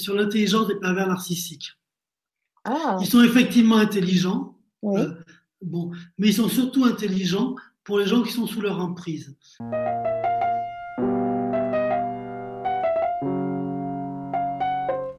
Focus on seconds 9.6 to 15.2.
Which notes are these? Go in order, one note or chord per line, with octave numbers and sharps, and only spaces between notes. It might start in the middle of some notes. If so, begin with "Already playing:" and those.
Already playing: A#2
D#5
F5
E5
F5
F5
B2 G3
E5
D#5
F5
F#5
E5
E5
F5
C#3 F#3
F5
F#5
C5